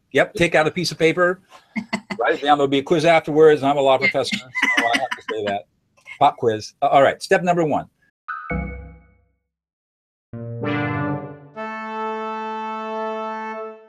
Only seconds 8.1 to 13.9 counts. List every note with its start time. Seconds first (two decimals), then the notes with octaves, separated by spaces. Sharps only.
8.28 D#6 E6 F#6 G6
8.50 C2 F#2 E3 A#3 F#6 C#7
10.33 A#2
10.61 G2 D3 D4
10.98 C#3
11.56 A3 A4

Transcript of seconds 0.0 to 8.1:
yep. Take out a piece of paper. write it down. There'll be a quiz afterwards. I'm a law professor. so I have to say that. Pop quiz. All right. Step number one.